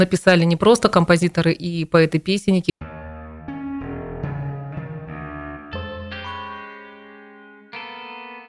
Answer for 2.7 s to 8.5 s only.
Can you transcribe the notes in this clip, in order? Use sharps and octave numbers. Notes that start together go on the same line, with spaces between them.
D#2
C#4
E1
C#3
D#3
D2
F2 G#3 A4 C5
G#3 C#4 G4
B5 C#6 F#6
A#3 B3 A4 D7